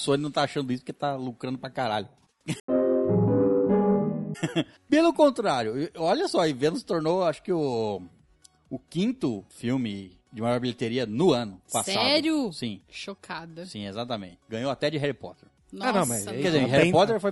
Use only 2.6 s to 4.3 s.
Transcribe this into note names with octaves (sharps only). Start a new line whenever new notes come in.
C4 F4 G4 C5 D#5
A2 E3 F#3 G#4
G#3 B3 C#4 D4 G4 B4
G3 A#3 B3 G#4 D5
D#3 G#3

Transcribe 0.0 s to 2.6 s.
Sony não tá achando isso porque tá lucrando pra caralho.